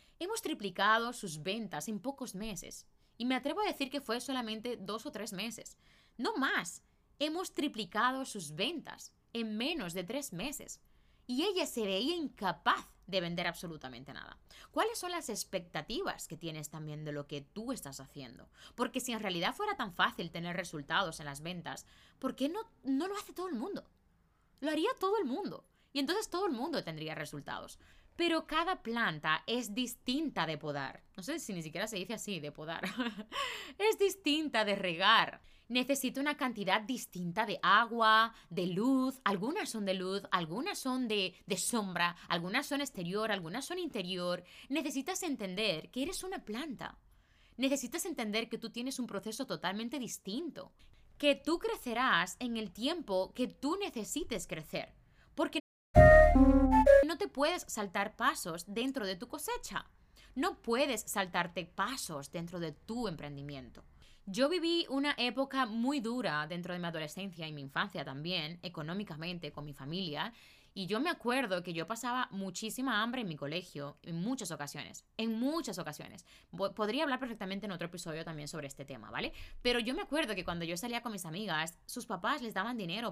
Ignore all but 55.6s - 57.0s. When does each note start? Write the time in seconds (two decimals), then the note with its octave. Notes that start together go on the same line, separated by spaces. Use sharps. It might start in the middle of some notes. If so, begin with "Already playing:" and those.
55.96 A#1 F2 C3 D#5 F5
56.10 D1
56.35 C4 C#4
56.71 A5
56.86 C#5 D5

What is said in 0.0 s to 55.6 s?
Hemos triplicado sus ventas en pocos meses. Y me atrevo a decir que fue solamente dos o tres meses. No más. Hemos triplicado sus ventas en menos de tres meses. Y ella se veía incapaz de vender absolutamente nada. ¿Cuáles son las expectativas que tienes también de lo que tú estás haciendo? Porque si en realidad fuera tan fácil tener resultados en las ventas, ¿por qué no, no lo hace todo el mundo? Lo haría todo el mundo. Y entonces todo el mundo tendría resultados. Pero cada planta es distinta de podar. No sé si ni siquiera se dice así, de podar. es distinta de regar. Necesita una cantidad distinta de agua, de luz. Algunas son de luz, algunas son de, de sombra, algunas son exterior, algunas son interior. Necesitas entender que eres una planta. Necesitas entender que tú tienes un proceso totalmente distinto. Que tú crecerás en el tiempo que tú necesites crecer porque